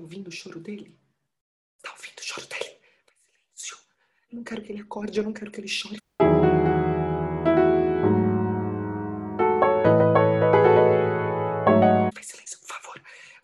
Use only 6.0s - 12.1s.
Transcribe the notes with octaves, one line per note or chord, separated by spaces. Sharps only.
E2 D#3 F#3 E4 G#4
F#4
F#4
E4
F#4
G#2 F#3 A3
F#4 A4
A4 C#5
A2 E3 A3 B4 D#5
B4 D#5
A4 C#5
B4 D#5
G#4 B4
F#4 A4
B4 D#5
G#2 F#3 A3 C#5 E5
D#5 F#5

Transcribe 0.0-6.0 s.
ouvindo o choro dele? Tá ouvindo o choro dele? Faz silêncio. Eu não quero que ele acorde, eu não quero que ele chore.